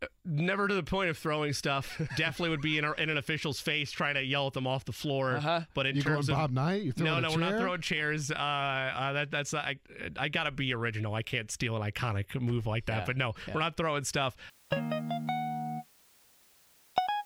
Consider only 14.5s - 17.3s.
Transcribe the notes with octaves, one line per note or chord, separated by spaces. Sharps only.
D#3 A#3 C#5
D#5
F5
F#5
F#5
G#5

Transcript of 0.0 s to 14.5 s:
Never to the point of throwing stuff. Definitely would be in, our, in an official's face trying to yell at them off the floor. Uh-huh. But in You terms going of Bob Knight? You throwing no, a no, we're not throwing chairs. Uh, uh, that that's I I gotta be original. I can't steal an iconic move like that. Yeah, But no, yeah. we're not throwing stuff.